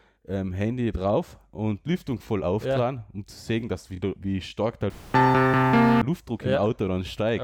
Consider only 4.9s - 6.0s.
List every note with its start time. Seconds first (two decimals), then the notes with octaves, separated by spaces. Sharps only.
5.14 C3 A5
5.35 C3
5.54 C3
5.73 A#3